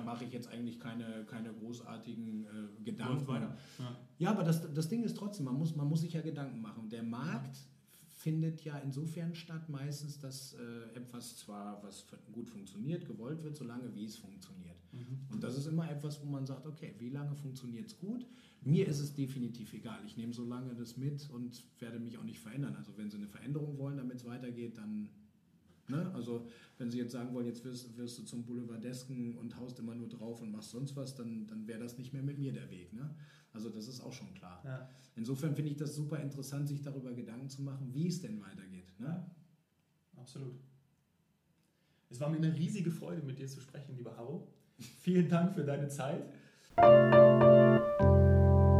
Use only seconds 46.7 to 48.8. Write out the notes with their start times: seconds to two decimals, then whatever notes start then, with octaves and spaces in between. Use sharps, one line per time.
46.78 F5
46.83 C3 A3 F4 D5
47.12 D5
47.41 D5
48.00 F2 C3 G3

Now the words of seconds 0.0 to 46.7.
mache ich jetzt eigentlich keine, keine großartigen äh, Gedanken. Ja. Ja, aber das, das Ding ist trotzdem, man muss, man muss sich ja Gedanken machen. Der Markt findet ja insofern statt meistens, dass äh, etwas zwar, was gut funktioniert, gewollt wird, solange wie es funktioniert. Und das ist immer etwas, wo man sagt, okay, wie lange funktioniert es gut? Mir ist es definitiv egal. Ich nehme so lange das mit und werde mich auch nicht verändern. Also wenn Sie eine Veränderung wollen, damit es weitergeht, dann Ne? Also wenn Sie jetzt sagen wollen, jetzt wirst, wirst du zum Boulevardesken und haust immer nur drauf und machst sonst was, dann, dann wäre das nicht mehr mit mir der Weg. Ne? Also das ist auch schon klar. Ja. Insofern finde ich das super interessant, sich darüber Gedanken zu machen, wie es denn weitergeht. Ne? Ja, absolut. Es war mir eine riesige Freude, mit dir zu sprechen, lieber Harro. Vielen Dank für deine Zeit.